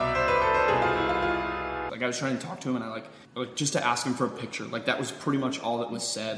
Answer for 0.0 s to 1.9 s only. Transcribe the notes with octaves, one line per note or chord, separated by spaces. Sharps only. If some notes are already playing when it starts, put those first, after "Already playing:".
Already playing: C2 B2 D5 E5
C5
B4
A4
C5
C2 B2 G#4
F4
E4
F4
F4